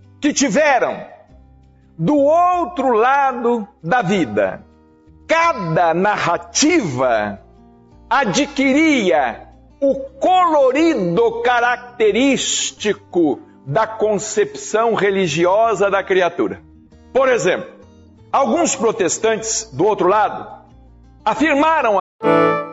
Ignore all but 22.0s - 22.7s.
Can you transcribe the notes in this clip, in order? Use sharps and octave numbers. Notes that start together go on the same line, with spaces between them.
A2 E3 A3 D4 A4 D5